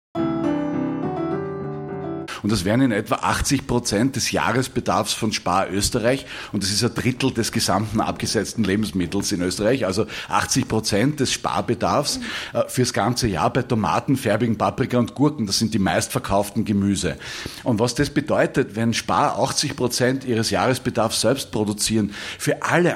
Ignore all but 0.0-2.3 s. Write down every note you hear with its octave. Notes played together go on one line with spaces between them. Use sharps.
D2 C3 E3 E4
C2 C3 E3 D4
C2 C3 E3
E2 D3 F#4
E4
F#2 D3 G4
D2 D3
F#2 D3 G4
E4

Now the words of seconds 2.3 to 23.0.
Und das wären in etwa 80 Prozent des Jahresbedarfs von Spar Österreich und das ist ein Drittel des gesamten abgesetzten Lebensmittels in Österreich, also 80 Prozent des Sparbedarfs äh, fürs ganze Jahr bei Tomaten, färbigen Paprika und Gurken, das sind die meistverkauften Gemüse. Und was das bedeutet, wenn Spar 80 Prozent ihres Jahresbedarfs selbst produziert, finanzieren für alle